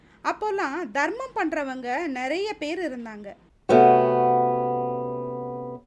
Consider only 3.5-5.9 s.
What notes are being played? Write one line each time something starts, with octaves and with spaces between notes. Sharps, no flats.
C3 A3 B3 C#4 F#4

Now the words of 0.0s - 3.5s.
அப்போல்லாம் தர்மம் பண்ணுறவங்க நிறைய பேர் இருந்தாங்க.